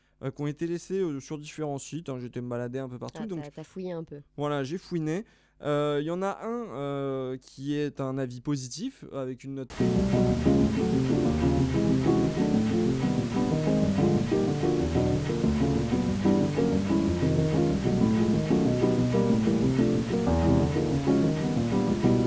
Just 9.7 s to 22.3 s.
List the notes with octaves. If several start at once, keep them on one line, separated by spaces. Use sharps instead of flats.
B2 F#3 A3
C2
B2 F#3
D#2
C#3 F3 G#3 C#4
A2
F#3 A3
C3
F3 A3 D4 F#4
D#2
C#3 F3
C3
E3 G#3
C3
E3 G#3 C#4 F#4
D#3
F#3 A3 D4
A2
F3 A3
C3
D#3 G3 B3
A#2
G3 B3 D4
D#3
G#3 C4
G2
D3 F3 G#3
A#2
G3 A#3 D#4 G4
D3
F3 A#3 D4 F#4
E2
B2 F#3 B3 D4
D3
F3 A#3
D2
C#3 F3 A3
A#2
F#3 B3
G2
E3 G3 B3 D4
D3
F#3 A#3 C#4
G2
E3 G#3 C#4 E4
F2
C3 D#3
D#3
G#3 C#4 F4
C2
B2 F#3 A3
A2
F3 G#3
D#3
F#3 A3 C#4 F4
B2
F#3 B3 D#4 G4
B2
G3 A#3
A2
E3 G3 A#3
C3
F3 A3 D4
A#2
F#3 A#3
E2
C3 E3 G#3
D3
F3 A#3 D#4 G#4
C#3
F3 G#3 C#4 F#4
D#3
G3 B3
A#2
G3 B3 D4
C#2
B2 G3 B3 E4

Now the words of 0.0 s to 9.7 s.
euh, qui ont été laissés euh, sur différents sites. hein. J'étais me balader un peu partout. Ah, donc t'as- T'as fouillé un peu. voilà, j'ai fouiné. Euh, Il y en a un euh, qui est un avis positif, avec une note